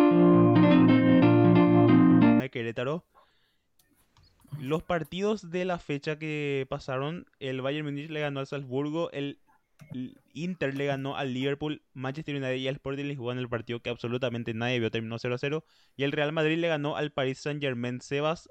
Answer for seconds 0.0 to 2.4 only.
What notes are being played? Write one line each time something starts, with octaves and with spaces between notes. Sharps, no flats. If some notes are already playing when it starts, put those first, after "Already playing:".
Already playing: D4 F4
F3
A#2
F3 D#4
D4
C4 D#4
A#2
C4 D#4
F3
A#2 D4 F4
F3
D4 F4
A#2
F3 C4 D#4
A#2
A#3 D4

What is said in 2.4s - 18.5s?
de Querétaro. Los partidos de la fecha que pasaron, el Bayern Munich le ganó al Salzburgo, el Inter le ganó al Liverpool, Manchester United y el Sporting Lisboa en el partido que absolutamente nadie vio, terminó 0-0. Y el Real Madrid le ganó al Paris Saint Germain. Sebas,